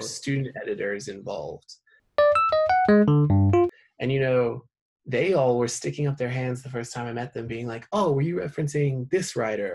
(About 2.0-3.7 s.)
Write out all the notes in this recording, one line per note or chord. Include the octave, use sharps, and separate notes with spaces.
D5
E6
D#5
F#5
G#3
D3
G2
F4